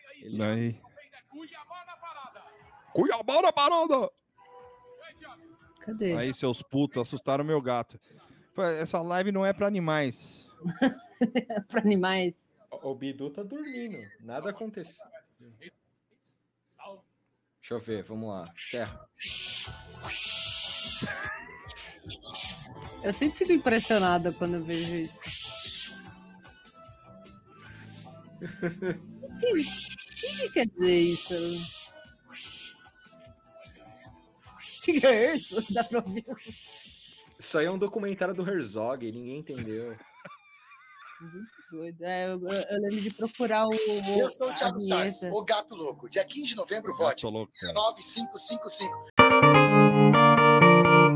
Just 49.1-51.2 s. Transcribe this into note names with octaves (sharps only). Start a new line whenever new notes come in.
C4 A#4 D5
A#4 D5
D3 A#4 D5
G#4 C5
G#3
D3
A#3 A#4 D5
D3 A#4 D5
F3 A#4 D5
D3 A#4 D5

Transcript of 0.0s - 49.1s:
Ele- Aí. Cuiabá na parada! Cadê? Aí, seus putos, assustaram meu gato. Essa live não é pra animais. Para animais. O Bidu tá dormindo. Nada aconteceu. Deixa eu ver, vamos lá. Serra. Eu sempre fico impressionada quando eu vejo isso. O que, o que quer dizer isso? O que, que é isso? Dá pra ouvir? Isso aí é um documentário do Herzog, ninguém entendeu. Muito doido. É, eu, eu- lembro de procurar o. Eu sou o Thiago Salles, o Gato Louco. Dia 15 de novembro, vote. Gato louco, cara. 19555.